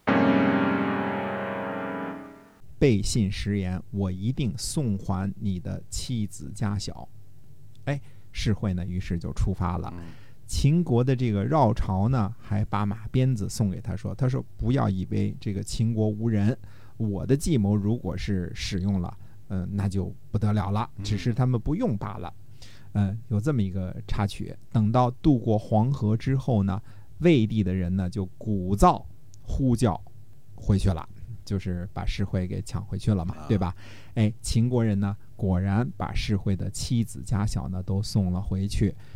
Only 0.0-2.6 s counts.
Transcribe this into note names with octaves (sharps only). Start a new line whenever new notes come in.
F2 G#2 C3 G3 A#3 C#4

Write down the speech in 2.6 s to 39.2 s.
背信食言，我一定送还你的妻子家小。哎，世会呢，于是就出发了。秦国的这个绕朝呢，还把马鞭子送给他，说：“他说不要以为这个秦国无人，我的计谋如果是使用了，嗯，那就不得了了。只是他们不用罢了。嗯，有这么一个插曲。等到渡过黄河之后呢，魏地的人呢就鼓噪呼叫回去了，就是把世会给抢回去了嘛，对吧？哎，秦国人呢果然把世会的妻子家小呢都送了回去。”